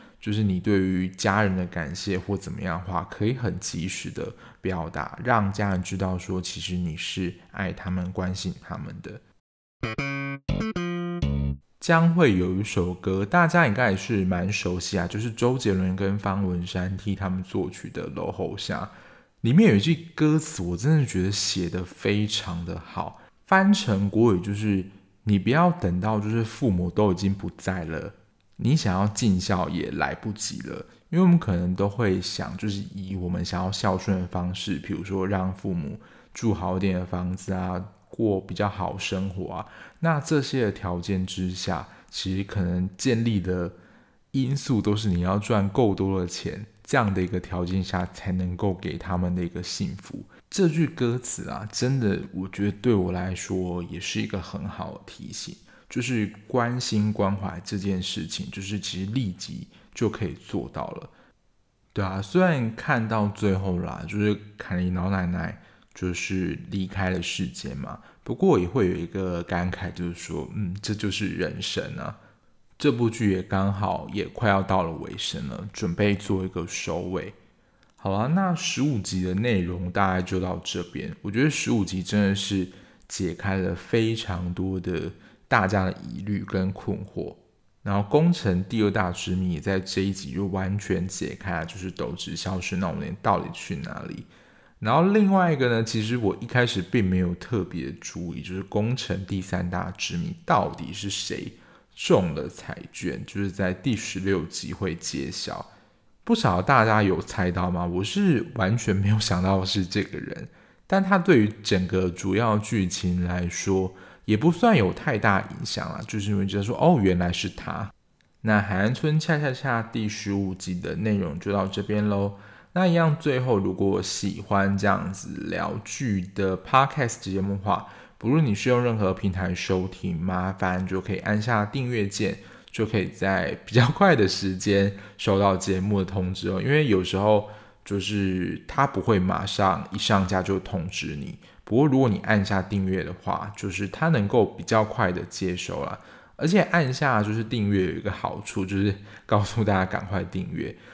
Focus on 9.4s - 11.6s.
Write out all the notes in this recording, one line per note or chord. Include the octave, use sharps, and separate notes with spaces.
A2
C#3
F#1
A3
F3
C#2